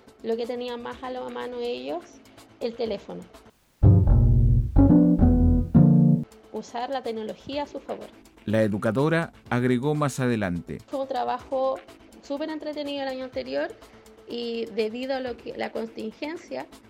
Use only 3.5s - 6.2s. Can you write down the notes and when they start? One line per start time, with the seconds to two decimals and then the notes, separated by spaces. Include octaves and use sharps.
3.83 D2 G2 B2 F3
4.07 F1 A#1
4.76 F#1 C#4
4.89 F3 B3 D4
5.19 F1 E2 B3
5.75 D3 F3 A#3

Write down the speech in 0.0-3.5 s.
lo que tenían más a la mano ellos, el teléfono,